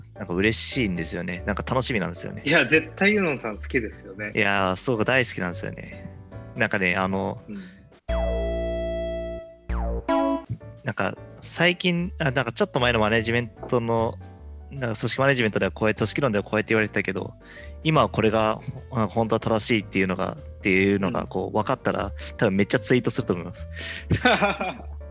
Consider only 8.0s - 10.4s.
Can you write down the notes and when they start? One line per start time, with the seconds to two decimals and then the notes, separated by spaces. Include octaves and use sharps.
8.09 A#1 E5
9.69 A#1
10.09 C#4 E4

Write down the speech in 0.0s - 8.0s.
なんか嬉しいんですよね。なんか楽しみなんですよねい。や、絶対ユノンさん好きですよねい。やー、すごく大好きなんですよね。なんかね、あの、うん